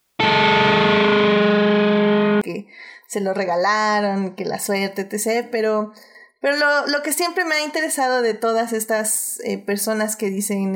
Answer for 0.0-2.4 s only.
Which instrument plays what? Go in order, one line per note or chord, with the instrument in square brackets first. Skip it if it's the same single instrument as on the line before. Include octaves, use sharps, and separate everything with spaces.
[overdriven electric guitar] G#3 A4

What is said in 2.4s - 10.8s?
que se lo regalaron, que la suerte, etc., pero... Pero lo, lo, que siempre me ha interesado de todas estas eh, personas que dicen